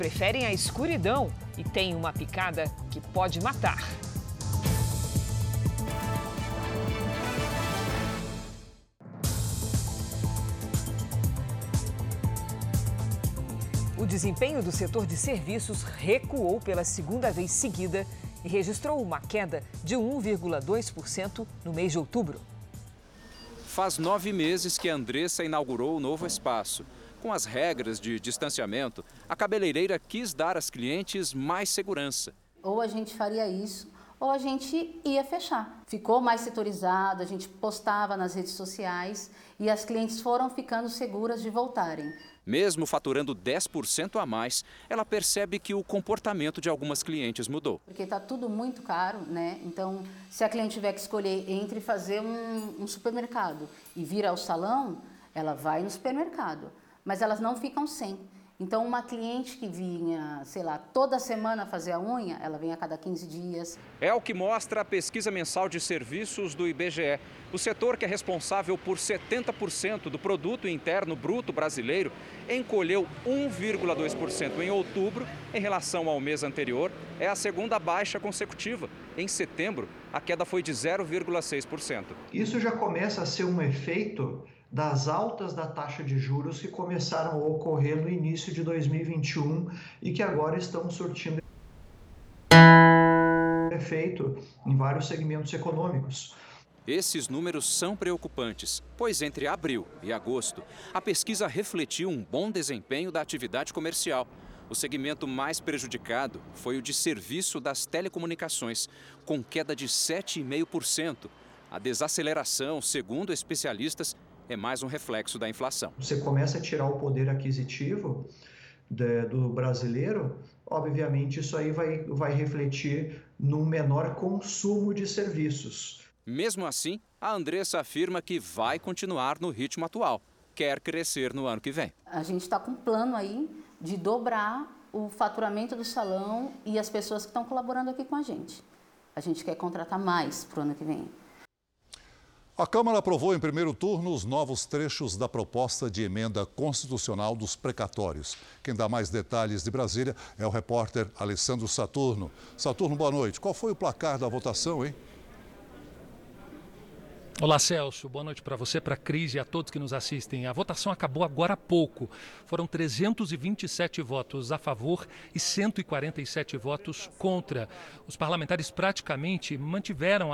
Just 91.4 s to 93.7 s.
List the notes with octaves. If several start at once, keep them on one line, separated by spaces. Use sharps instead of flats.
E3